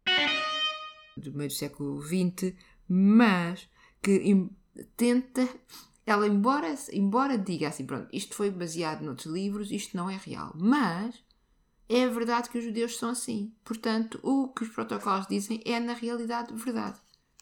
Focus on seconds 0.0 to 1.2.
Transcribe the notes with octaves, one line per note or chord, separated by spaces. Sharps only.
F#4
D4
D#5